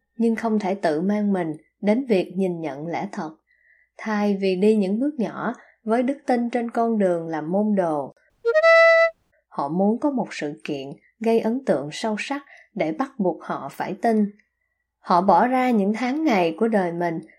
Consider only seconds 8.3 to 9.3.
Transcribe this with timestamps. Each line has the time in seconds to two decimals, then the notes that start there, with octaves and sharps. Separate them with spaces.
8.45 A#4
8.53 D#5
8.62 E5